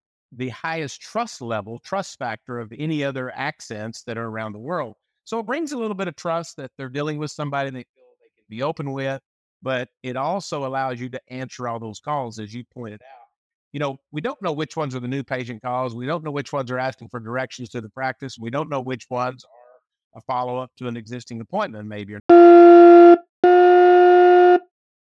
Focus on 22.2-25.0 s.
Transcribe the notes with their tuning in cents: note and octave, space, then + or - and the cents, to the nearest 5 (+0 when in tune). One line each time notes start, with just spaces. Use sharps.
F4 -20
F4 +40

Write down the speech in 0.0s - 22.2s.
the highest trust level, trust factor of any other accents that are around the world. So it brings a little bit of trust that they're dealing with somebody they feel they can be open with, but it also allows you to answer all those calls, as you pointed out. You know, we don't know which ones are the new patient calls. We don't know which ones are asking for directions to the practice. We don't know which ones are a follow up to an existing appointment, maybe, or